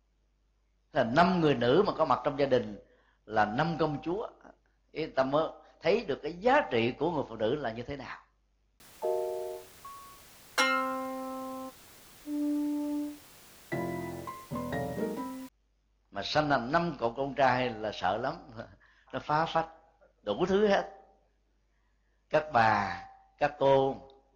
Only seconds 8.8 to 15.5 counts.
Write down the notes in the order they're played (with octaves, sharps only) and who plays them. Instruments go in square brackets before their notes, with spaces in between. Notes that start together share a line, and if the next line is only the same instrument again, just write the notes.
[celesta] F#4 G4 A#4 D#5 F5 A5
C#6
[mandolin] C4 E6 F6
[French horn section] D4
[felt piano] F1 F2 E4 F4 B6
C6
E1 B3 C6
E1 B1 C3 A4 F5 A#6
F#3 G#3 A#3 D#4 A4 A#4
C4 B5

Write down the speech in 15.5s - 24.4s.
Mà sanh là năm cậu con trai là sợ lắm. Nó phá phách đủ thứ hết. Các bà, các cô